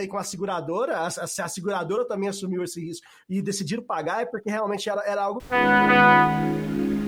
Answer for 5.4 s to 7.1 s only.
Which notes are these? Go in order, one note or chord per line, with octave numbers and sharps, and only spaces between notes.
D#3 G#3 B3 C#4 F4
B3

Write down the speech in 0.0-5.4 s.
aí com a seguradora, a, a, a, seguradora também assumiu esse risco e decidiram pagar é porque realmente era, era algo